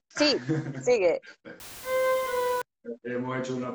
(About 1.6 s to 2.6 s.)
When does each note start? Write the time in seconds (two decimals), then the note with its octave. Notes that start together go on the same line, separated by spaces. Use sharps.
1.84 C5
2.29 B4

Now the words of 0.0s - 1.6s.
Sí, sigue.